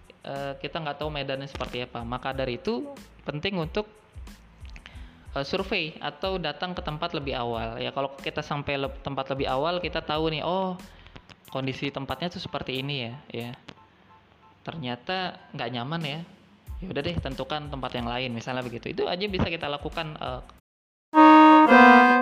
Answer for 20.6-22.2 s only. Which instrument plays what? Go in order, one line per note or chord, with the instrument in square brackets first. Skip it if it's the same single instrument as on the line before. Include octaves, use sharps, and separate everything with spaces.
[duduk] D#4 [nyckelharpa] C#5
[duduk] A#3 [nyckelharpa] B3 C5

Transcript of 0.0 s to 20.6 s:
uh, kita nggak tahu medannya seperti apa. Maka dari itu penting untuk uh, survei atau datang ke tempat lebih awal. Ya kalau kita sampai le tempat lebih awal kita tahu nih oh kondisi tempatnya tuh seperti ini ya ya. Ternyata nggak nyaman ya ya udah deh tentukan tempat yang lain misalnya begitu. Itu aja bisa kita lakukan uh,